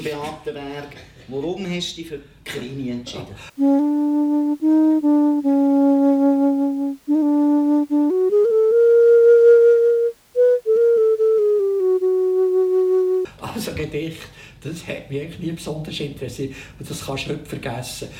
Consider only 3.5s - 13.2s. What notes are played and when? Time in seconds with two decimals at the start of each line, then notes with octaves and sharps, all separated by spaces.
3.58 C#4
3.79 D4
4.61 D#4
5.02 D4
5.44 C#4
7.08 D4
7.15 D#4
7.22 D4
7.90 D4
8.10 F#4
8.31 G#4
8.45 A#4
8.51 A4
8.72 A#4
10.36 B4
10.66 A4
10.77 A#4
10.97 A4
11.18 A4
11.39 G#4
11.60 G4
11.80 F#4
12.01 F#4